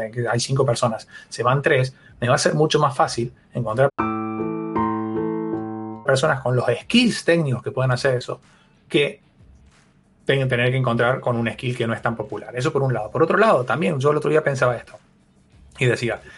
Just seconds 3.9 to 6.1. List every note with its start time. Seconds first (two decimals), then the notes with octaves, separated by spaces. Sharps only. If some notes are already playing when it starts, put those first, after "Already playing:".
3.99 A2 D6 E6
4.38 E3 A3
4.75 A2 A#5 C6
5.15 E3 A3
5.53 A2